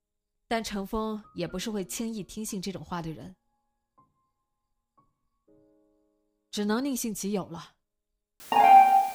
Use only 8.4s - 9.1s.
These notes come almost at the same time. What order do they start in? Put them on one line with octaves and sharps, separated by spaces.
A#5 G#5 F5 G5